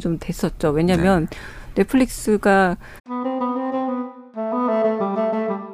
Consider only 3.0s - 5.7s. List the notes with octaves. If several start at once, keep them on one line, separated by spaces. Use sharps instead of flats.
B3
C4
B3
C4
C4
B3
A3
B3
A3
A3
G3
A3
A3
G3